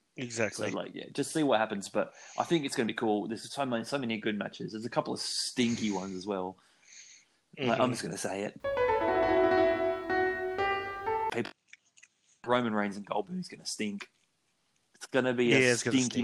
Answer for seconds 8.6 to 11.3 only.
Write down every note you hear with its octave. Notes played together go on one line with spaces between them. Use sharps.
C#5
B4
A4
E4
F#4
E4
F#4
E4
F#4
E4
F#4
E4
F#4
G4
A4